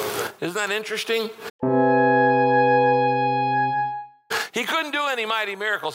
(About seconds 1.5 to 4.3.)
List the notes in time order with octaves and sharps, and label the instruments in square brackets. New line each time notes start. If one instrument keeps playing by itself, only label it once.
[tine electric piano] C3 [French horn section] B4 [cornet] G#5